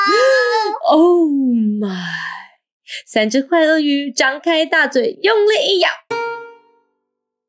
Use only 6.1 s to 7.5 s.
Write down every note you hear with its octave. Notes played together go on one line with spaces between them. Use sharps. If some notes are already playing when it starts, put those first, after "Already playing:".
A#4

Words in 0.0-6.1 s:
Oh my！三只坏鳄鱼张开大嘴，用力一咬，